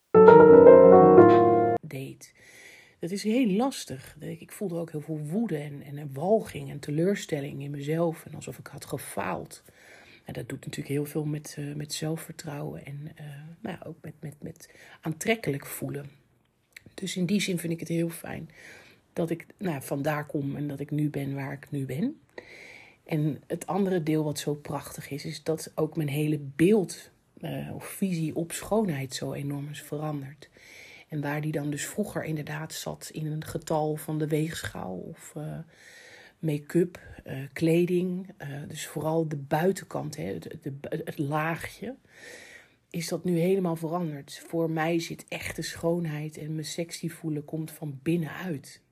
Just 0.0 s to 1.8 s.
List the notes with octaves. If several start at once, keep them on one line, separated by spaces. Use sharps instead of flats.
F#3 A4
A#4
D#3
A#4
F#2 B4
F#2 C5
F#3
F#4
D#3
A2 F4